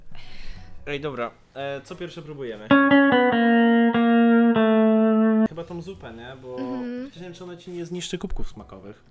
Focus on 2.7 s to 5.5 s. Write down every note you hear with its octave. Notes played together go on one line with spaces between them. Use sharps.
C#4
C#4
B3
A#3
A#3
A3